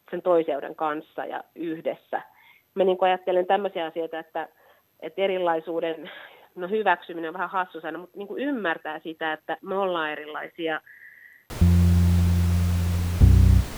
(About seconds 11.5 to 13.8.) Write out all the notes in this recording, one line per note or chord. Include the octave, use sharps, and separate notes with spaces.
F2
B1 F#2